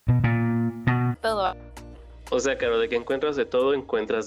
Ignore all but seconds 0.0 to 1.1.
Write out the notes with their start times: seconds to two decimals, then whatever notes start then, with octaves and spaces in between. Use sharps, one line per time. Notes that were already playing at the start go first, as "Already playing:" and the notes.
0.08 B2
0.24 A#2
0.87 B2